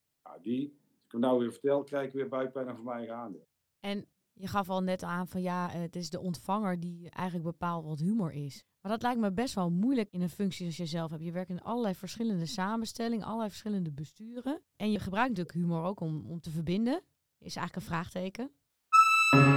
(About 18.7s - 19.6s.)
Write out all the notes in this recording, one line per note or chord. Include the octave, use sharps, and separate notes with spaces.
E6
C#3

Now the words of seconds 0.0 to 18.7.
Nou, die, als ik hem nou weer vertel, krijg ik weer buikpijn van mijn eigen aandeel. En je gaf al net aan van ja, het is de ontvanger die eigenlijk bepaalt wat humor is. Maar dat lijkt me best wel moeilijk in een functie als je zelf hebt. Je werkt in allerlei verschillende samenstellingen, allerlei verschillende besturen. En je gebruikt natuurlijk humor ook om, om te verbinden. Is eigenlijk een vraagteken.